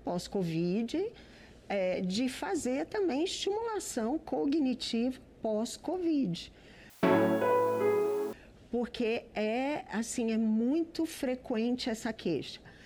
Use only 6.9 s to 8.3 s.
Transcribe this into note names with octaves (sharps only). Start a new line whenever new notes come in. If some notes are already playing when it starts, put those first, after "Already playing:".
A2 F#3 A3 C#4 E4 C#5
B4
G#4